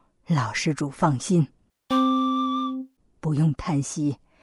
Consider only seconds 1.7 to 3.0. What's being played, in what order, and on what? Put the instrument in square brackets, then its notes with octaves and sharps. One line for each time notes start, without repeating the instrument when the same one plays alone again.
[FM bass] C4 [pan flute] D6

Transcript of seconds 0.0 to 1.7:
：“老施主放心，